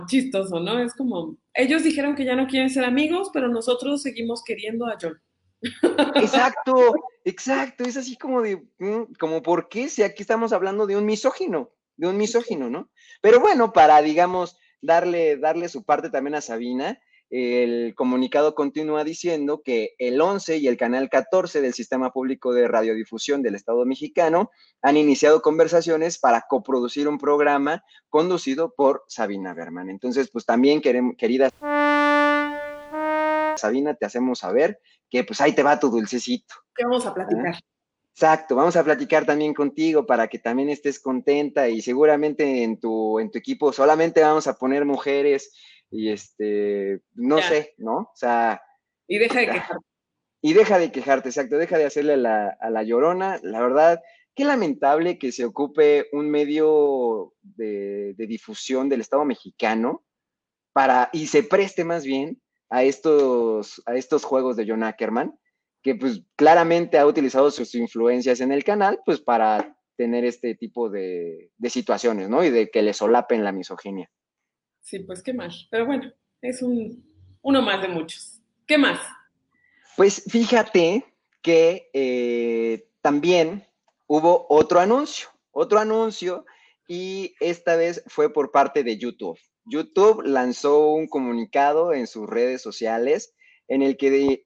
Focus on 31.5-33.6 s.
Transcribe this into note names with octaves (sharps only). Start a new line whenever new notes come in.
D4
D#4